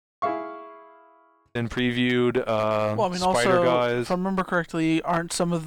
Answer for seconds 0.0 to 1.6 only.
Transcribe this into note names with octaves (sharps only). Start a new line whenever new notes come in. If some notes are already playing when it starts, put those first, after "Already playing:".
E4 G#4 E5 F5 C#6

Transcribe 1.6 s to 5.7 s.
and previewed uh, Well, I mean, spider also, guys. if I remember correctly, aren't some of